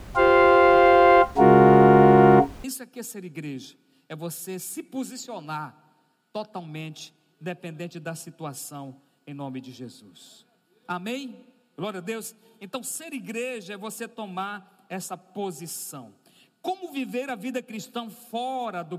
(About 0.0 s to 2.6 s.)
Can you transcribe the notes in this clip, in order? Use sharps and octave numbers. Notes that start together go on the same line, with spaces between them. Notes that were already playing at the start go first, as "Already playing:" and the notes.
F4 G4 C5 F5
C#3 G#3 F4 F#4 A#4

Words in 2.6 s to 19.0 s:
isso aqui é ser igreja, é você se posicionar totalmente, dependente da situação, em nome de Jesus. Amém? Glória a Deus. Então, ser igreja é você tomar essa posição. Como viver a vida cristã fora do